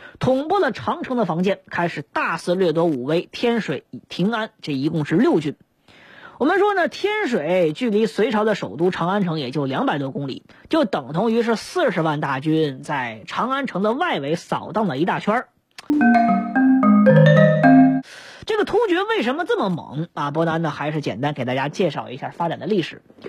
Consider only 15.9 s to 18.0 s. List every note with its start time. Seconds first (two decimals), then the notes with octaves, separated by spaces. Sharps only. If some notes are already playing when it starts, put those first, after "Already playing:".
Already playing: D4
16.01 A#3
16.15 F5
16.28 G3
16.56 C4
16.83 G#3
17.06 D#3 C5
17.16 C#5
17.26 D5
17.36 G3 D#5
17.63 C4 F5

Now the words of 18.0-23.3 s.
这个突厥为什么这么猛啊？伯南呢，还是简单给大家介绍一下发展的历史。